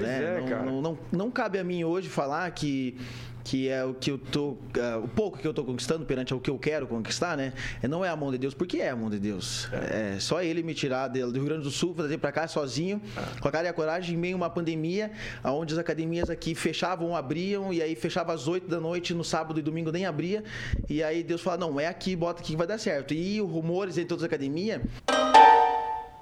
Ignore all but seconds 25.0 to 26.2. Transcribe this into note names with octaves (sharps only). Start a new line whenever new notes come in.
C4 D#5
A#4 F#5 G5 A5